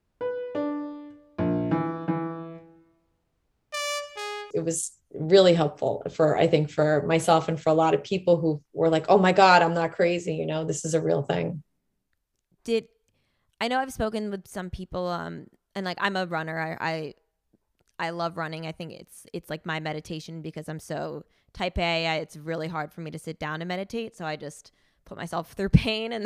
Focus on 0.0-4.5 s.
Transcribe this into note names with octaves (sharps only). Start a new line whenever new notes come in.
B4
D4
A#1
E3
E3
D5
G#4